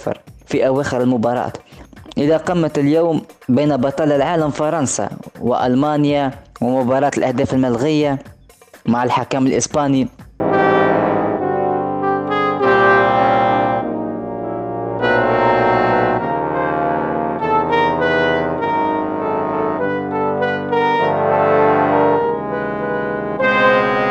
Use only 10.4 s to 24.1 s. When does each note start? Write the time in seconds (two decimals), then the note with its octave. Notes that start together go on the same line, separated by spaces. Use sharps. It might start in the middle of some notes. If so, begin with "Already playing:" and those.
Already playing: A1 G#2 E3 G3 C4
10.49 G4
11.10 G#4
11.39 G2 D3 G3 C4 F#4
11.99 G4
12.29 G#4
12.60 C2 A#2 G3 C4 G4
13.19 C#4
13.49 D4
13.79 A#1 A#2 F#3 A#3 D#4
14.40 E4
15.00 B1 A#2 F#3 A3 C4 B4
15.30 A#4
15.90 B4
16.19 D#2 C#3 F3 A#3 A#4
16.50 C5
16.80 B4
17.40 E2 C3 D#3 A4
17.70 A#4
17.99 B4
18.59 G#1 F#2 D#3 A#4
19.20 A4
19.49 A4
19.79 G2 D3 G3 B3 B4
20.10 A4
20.39 B4
20.70 A#4
20.99 G2 D3 F3 A3 C4
21.29 A4
21.90 A#4
22.19 D#2 C#3 E3 G#3
22.49 B4
22.80 B4
23.39 C#2 B2 G#3 C4 C5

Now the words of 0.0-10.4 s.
في أواخر المباراة. إذا قمت اليوم بين بطل العالم فرنسا وألمانيا ومباراة الأهداف الملغية مع الحكم الإسباني